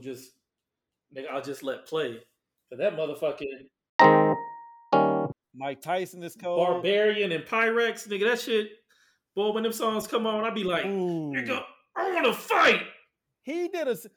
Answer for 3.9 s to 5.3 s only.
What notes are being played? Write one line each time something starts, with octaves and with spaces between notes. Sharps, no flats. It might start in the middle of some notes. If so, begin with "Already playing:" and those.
D#3 G#3 C4 D#4 A#5
D#3 G3 A#3 C#4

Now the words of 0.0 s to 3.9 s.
Just nigga, I'll just let play. But that motherfucking